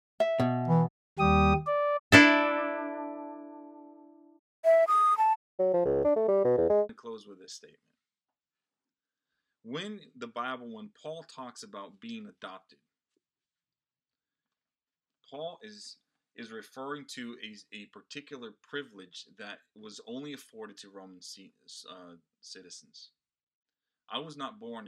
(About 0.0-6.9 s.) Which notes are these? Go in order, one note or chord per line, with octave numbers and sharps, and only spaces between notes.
E5
B2
E3
D#2 G3 G4 D#6
D5
D4 E4 A4
E5
D#6
A5
F#3
F3
C#2
D4
A3
G3
B2
E2
G#3